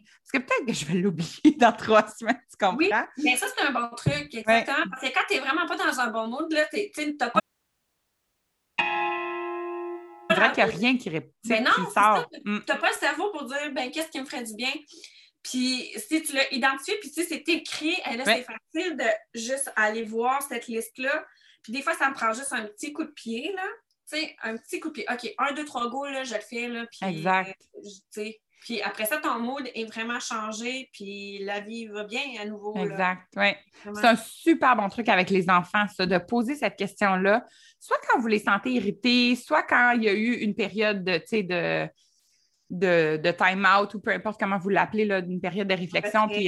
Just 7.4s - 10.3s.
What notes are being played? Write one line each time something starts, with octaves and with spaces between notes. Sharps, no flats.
F4 E5 G#5 A#5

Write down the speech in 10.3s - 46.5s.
On dirait qu'il n'y a rien qui, ré... mais non. Mm. Tu n'as pas le cerveau pour dire, ben qu'est-ce qui me ferait du bien? Puis si tu l'as identifié, puis tu sais, c'est écrit, là, c'est facile de juste aller voir cette liste-là. Puis des fois, ça me prend juste un petit coup de pied, là. Tu sais, un petit coup de pied. OK, un, deux, trois go, là, je le fais, là. Puis, exact. tu sais, puis après ça, ton mood est vraiment changé, puis la vie va bien à nouveau. Exact, oui. C'est un super bon truc avec les enfants, ça, de poser cette question-là, soit quand vous les sentez irrités, soit quand il y a eu une période de, de, de, de time-out ou peu importe comment vous l'appelez, d'une période de réflexion, puis ils